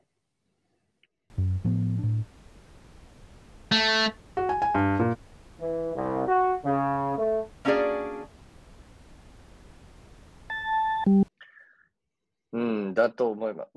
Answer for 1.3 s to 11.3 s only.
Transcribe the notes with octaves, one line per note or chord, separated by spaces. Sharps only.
F#2
A2 F3 B3
A2 D4
A3
F#4
G#5
G#5
G2
A#2
E3
C2
F#4
C#3
A3
A#3 C#4 D4 F#4 G#4 D5
A5
G3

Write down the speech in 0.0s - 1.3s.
うん、